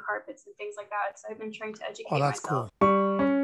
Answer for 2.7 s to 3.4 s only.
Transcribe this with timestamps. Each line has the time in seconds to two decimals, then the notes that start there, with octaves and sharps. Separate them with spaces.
2.81 G3 C#6
3.19 C#4